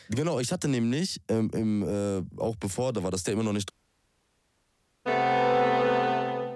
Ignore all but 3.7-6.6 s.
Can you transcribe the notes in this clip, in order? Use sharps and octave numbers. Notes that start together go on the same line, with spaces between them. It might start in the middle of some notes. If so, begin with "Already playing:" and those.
C3 A3 B3